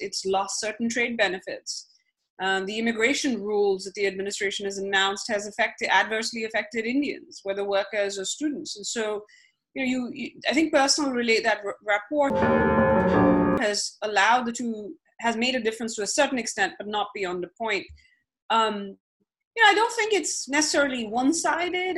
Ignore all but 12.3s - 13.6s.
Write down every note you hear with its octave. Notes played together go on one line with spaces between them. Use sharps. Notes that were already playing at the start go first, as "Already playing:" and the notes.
Already playing: F1
D#2
F1
F1
F#3
A#1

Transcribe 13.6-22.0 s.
has allowed the two has made a difference to a certain extent, but not beyond the point. Um, you know, I don't think it's necessarily one-sided.